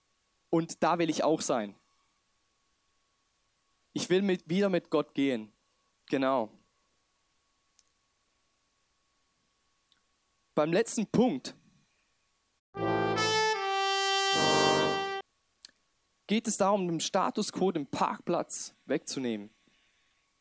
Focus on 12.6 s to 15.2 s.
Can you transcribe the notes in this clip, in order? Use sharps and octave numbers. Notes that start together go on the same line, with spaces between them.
A1 A2 F3 G4
A4
G4
G1 F2 C3 D#3